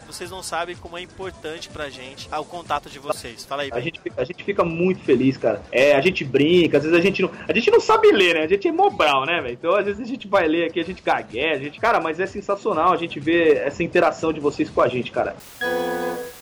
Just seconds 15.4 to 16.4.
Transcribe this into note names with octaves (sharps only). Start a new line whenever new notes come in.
F2 B3 B4 G#6